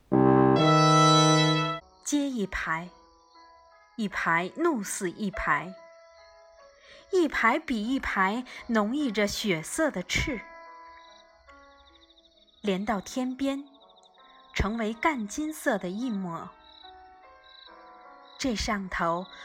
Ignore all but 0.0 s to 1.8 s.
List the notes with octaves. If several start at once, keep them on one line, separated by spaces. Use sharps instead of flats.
C2
D#3 A4 B4 E5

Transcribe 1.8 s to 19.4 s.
接一排，一排怒似一排。一排比一排浓溢着血色的翅，连到天边，成为干金色的一抹。这上头